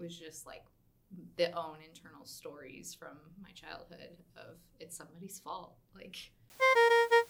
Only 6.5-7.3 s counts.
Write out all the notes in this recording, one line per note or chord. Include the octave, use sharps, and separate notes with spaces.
C5
A#4
A#4
A#4